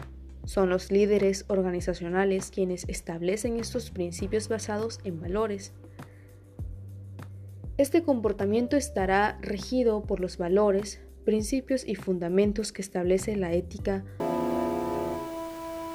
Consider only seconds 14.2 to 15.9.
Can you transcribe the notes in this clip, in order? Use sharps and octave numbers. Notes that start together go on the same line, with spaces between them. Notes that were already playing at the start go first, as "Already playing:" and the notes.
Already playing: E2 C#3 F3 E4